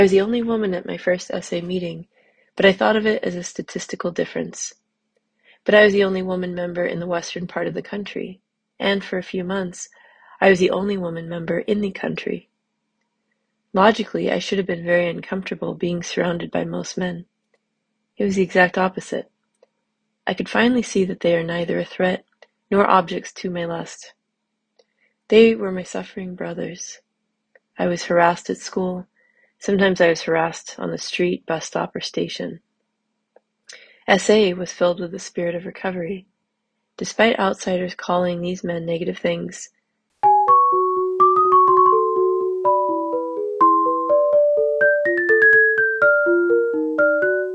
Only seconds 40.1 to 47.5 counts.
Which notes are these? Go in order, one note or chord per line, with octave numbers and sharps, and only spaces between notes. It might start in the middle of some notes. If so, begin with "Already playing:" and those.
G4 G#5
B4 C#6
F#4
F#4
F#4 D6
D#6
F#4
C#6
F#4 C6
C#6
C6
A4
F#4
F#4
D5 B5
E4
B4
G#4
E4 C6
B4
D5
D5
A4
D5 G6
F4 A#6
A6
A4 A6
G#6
A4 G#6
A4 G6
D5 F6
F4
A#4
D#4
D5 F6
F#4 F#6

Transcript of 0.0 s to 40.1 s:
was the only woman at my first SA meeting, but I thought of it as a statistical difference. But I was the only woman member in the western part of the country, and for a few months, I was the only woman member in the country. Logically, I should have been very uncomfortable being surrounded by most men. It was the exact opposite. I could finally see that they are neither a threat nor objects to my lust. They were my suffering brothers. I was harassed at school. Sometimes I was harassed on the street, bus stop, or station. SA was filled with the spirit of recovery. Despite outsiders calling these men negative things,